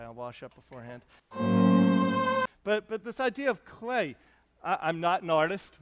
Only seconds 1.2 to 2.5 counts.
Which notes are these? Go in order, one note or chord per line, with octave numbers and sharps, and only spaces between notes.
A2 F#3 A#3 C#4 C5